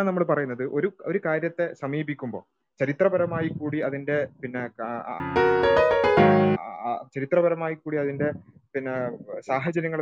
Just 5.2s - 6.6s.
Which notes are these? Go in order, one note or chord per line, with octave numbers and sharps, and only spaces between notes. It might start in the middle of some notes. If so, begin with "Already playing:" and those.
Already playing: F2 C#3
F#4 A#4
A#4 C#5
B4 D#5
A#4 C#5
G#4 B4
G#2 D#3 F#3 C#5 F5